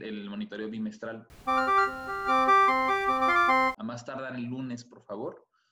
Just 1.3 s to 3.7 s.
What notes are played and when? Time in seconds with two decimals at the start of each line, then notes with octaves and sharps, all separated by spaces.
1.47 C4 D6
1.57 F6
1.67 G4 D6
1.78 F6
1.87 C4
2.07 G4
2.27 C4 D6
2.47 G4 D6
2.68 C4 C6
2.88 G4 D6
3.08 C4 D6
3.21 D6
3.28 F4 C6
3.35 D6
3.48 C4 C6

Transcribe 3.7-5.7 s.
A más tardar el lunes, por favor,